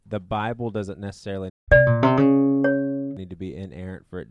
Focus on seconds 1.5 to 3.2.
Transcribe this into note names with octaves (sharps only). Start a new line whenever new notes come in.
C3 D5
A#2
C3
C#3
C#5